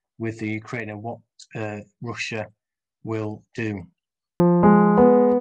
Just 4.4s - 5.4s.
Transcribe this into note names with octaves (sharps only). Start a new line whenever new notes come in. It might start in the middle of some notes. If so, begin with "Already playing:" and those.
Already playing: F3
G#3
B3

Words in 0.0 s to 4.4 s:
with the Ukraine and what uh, Russia will do.